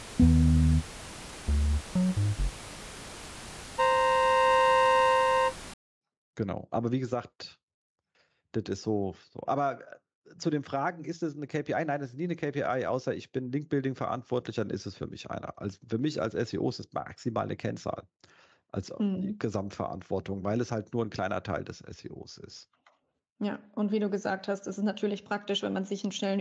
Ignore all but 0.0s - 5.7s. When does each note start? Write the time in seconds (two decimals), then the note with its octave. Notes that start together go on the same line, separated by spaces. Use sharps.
0.20 D#2 B3
1.48 D2
1.95 F#3
2.17 G#2
2.39 F#1
3.79 C5 A#5